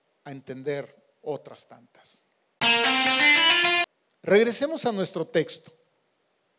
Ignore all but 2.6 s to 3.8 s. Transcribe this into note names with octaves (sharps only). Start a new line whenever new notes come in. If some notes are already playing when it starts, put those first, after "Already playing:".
A#3
C4
C4
D4
E4
F4
F4